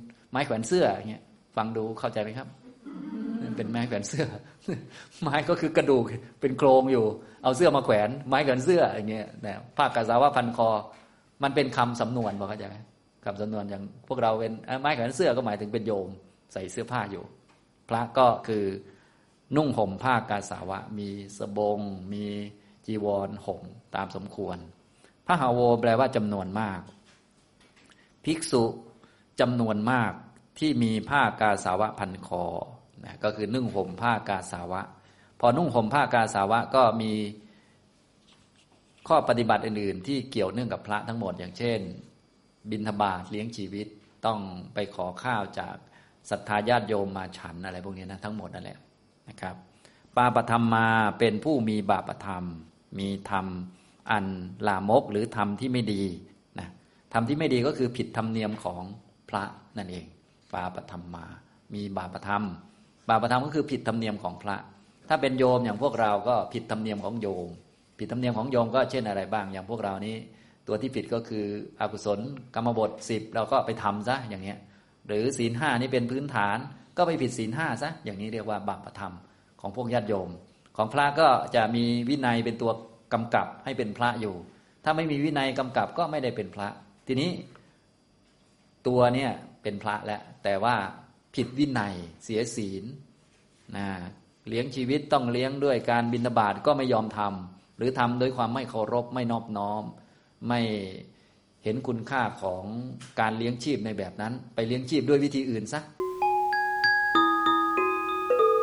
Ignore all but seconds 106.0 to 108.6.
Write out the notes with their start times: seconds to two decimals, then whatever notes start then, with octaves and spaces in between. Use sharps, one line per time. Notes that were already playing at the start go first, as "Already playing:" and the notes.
Already playing: F#4
106.22 G#5
106.53 G#6
106.84 G#6
107.15 E4 D#6
107.46 E4 D#6
107.77 F#4 D#7
108.09 D#6
108.30 B4
108.39 A4 D#6